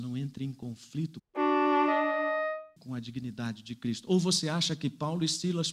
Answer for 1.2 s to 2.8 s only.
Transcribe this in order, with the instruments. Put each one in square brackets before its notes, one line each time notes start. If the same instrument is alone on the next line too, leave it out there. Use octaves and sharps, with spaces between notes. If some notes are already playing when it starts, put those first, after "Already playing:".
[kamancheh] D4 [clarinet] F#4
[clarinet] D#5